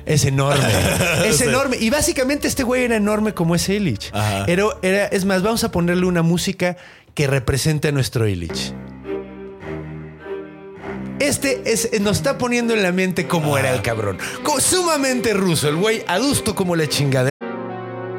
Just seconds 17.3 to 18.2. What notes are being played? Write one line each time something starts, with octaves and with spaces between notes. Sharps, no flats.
A#2 F#3 C4 G4 A#4
F#4